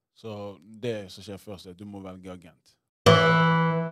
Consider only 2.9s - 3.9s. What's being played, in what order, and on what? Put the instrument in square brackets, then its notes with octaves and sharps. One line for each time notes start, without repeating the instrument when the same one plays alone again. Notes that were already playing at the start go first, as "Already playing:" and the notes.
[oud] E3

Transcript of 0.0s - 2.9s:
Så det som skjer først, er at du må velge agent.